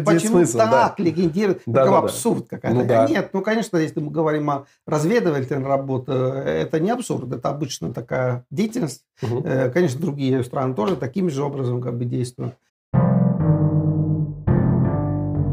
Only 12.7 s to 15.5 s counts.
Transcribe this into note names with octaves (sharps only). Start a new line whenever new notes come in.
C3 F3 G3
G1 D3 D#3
F#1 G#2 C3 F3
G1 D3
F#1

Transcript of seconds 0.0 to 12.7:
Почему смысл, да. так легендируют? Да, Какой да, да. абсурд какая-то. Ну да. Нет, ну, конечно, если мы говорим о разведывательной работе, это не абсурд, это обычно такая деятельность. Э, Конечно, другие страны тоже таким же образом как бы действуют.